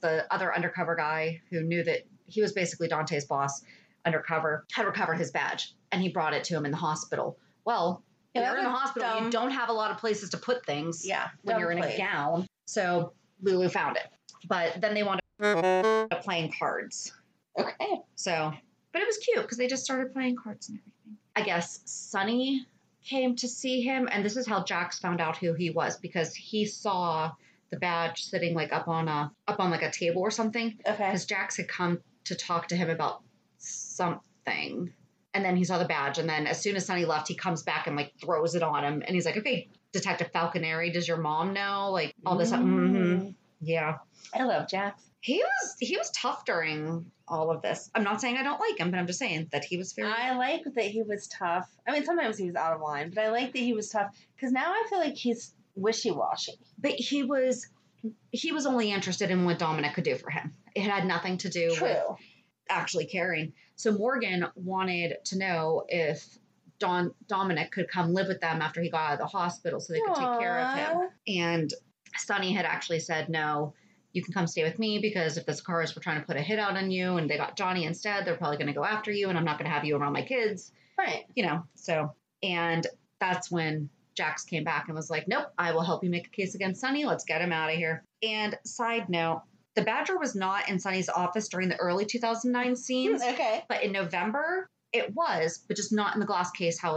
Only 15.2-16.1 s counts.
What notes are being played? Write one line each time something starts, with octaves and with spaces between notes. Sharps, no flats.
G#3
E3
F#3
A3